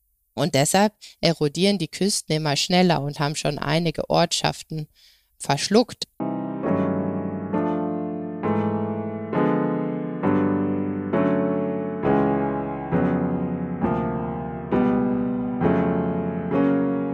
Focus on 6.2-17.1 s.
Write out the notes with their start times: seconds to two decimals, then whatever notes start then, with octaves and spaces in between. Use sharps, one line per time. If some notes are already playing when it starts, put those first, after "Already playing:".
Already playing: C3 E3 G3 C4 D#4
6.63 G2 D#3 F#3 A3 C#4
7.53 F3 A3 D4 F4
8.43 G#2 E3 A3
9.33 D3 F3 G#3 B3
10.23 G2 D3 F#3 B3 D4
11.13 D3 F#3 A3 C#4
12.03 C#2 C#3 E3 G#3 C#4
12.92 F2 C#3 F#3 B3
13.81 D2 C3 F3 A#3
14.71 C#2 B2 G3 B3
15.61 F2 C#3 F#3 A3
16.51 C#3 F#3 A#3 C#4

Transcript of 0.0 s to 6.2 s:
Und deshalb erodieren die Küsten immer schneller und haben schon einige Ortschaften verschluckt.